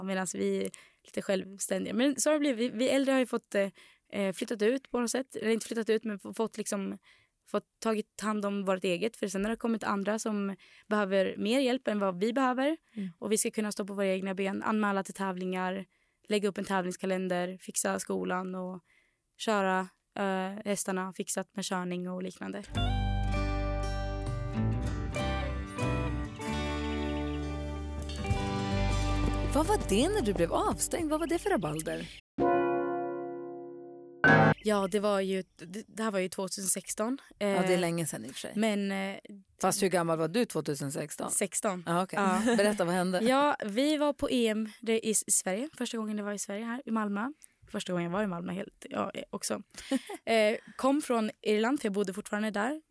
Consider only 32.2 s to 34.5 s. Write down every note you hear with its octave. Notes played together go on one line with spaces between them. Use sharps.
C#4 F4 B4
D#2 A2 D#3 C4 C#4 A#4 G#6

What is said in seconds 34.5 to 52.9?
Ja, det var ju, det, här var ju 2016. Eh, Ja, det är länge sedan i och för sig. Men eh, Fast hur gammal var du 2016? 16. Ja, okej. Ja. Berätta, vad hände? Ja, vi var på EM i, i Sverige. Första gången det var i Sverige här i Malmö. Första gången jag var i Malmö helt, ja, också. Eh, kom från Irland, för jag bodde fortfarande där.